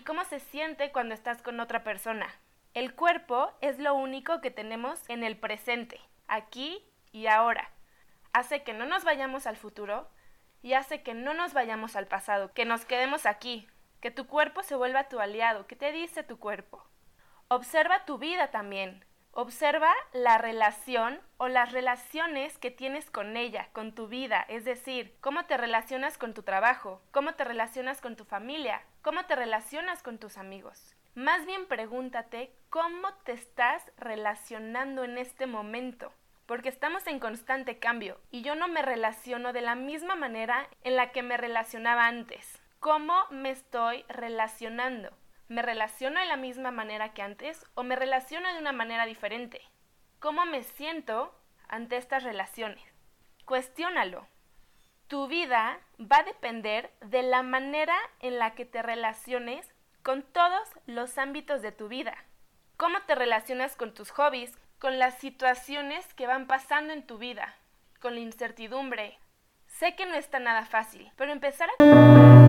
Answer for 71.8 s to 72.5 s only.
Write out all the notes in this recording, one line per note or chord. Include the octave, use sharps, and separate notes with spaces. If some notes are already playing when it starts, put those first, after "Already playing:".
Already playing: D4
B2
B2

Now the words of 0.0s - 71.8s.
cómo se siente cuando estás con otra persona. El cuerpo es lo único que tenemos en el presente, aquí y ahora. Hace que no nos vayamos al futuro y hace que no nos vayamos al pasado, que nos quedemos aquí, que tu cuerpo se vuelva tu aliado. ¿Qué te dice tu cuerpo? Observa tu vida también. Observa la relación o las relaciones que tienes con ella, con tu vida, es decir, cómo te relacionas con tu trabajo, cómo te relacionas con tu familia, cómo te relacionas con tus amigos. Más bien pregúntate cómo te estás relacionando en este momento, porque estamos en constante cambio y yo no me relaciono de la misma manera en la que me relacionaba antes. ¿Cómo me estoy relacionando? ¿Me relaciono de la misma manera que antes o me relaciono de una manera diferente? ¿Cómo me siento ante estas relaciones? Cuestiónalo. Tu vida va a depender de la manera en la que te relaciones con todos los ámbitos de tu vida. ¿Cómo te relacionas con tus hobbies, con las situaciones que van pasando en tu vida, con la incertidumbre? Sé que no está nada fácil, pero empezar a